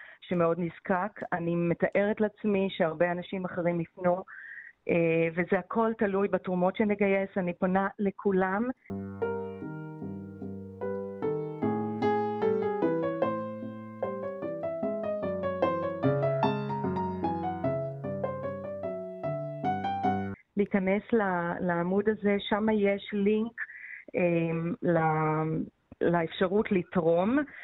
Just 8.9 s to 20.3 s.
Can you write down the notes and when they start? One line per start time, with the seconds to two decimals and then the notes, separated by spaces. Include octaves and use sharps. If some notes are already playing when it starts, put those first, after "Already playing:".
Already playing: G2
9.22 G3 A#4
9.62 D#3
10.02 G2
10.41 G2
10.81 G3 B4
11.22 D#3 A4
11.62 A2 G#4
12.01 A2 G#4
12.42 G3 A4
12.62 G#4
12.82 E3 B4
13.03 C#5
13.22 A2 C5
13.62 A2
14.03 G3 C5
14.23 C#5
14.42 E3 D5
14.63 E5
14.83 G#3 E5
15.03 D#5
15.22 F#2 D5
15.43 C#5
15.62 E3 C5
15.83 C#5
16.03 C#3 D5
16.23 E5
16.43 G#3 A5
16.69 A#5
16.84 F#2
16.96 A#5
17.23 E3 G#5
17.43 F#5
17.64 C#3 E5
18.04 G2 D5
18.24 C5
18.43 G2 C#5
18.64 D5
18.83 F#3 E5
19.23 D3 E5
19.63 G2 F#5
19.84 G5
20.03 G2 F#5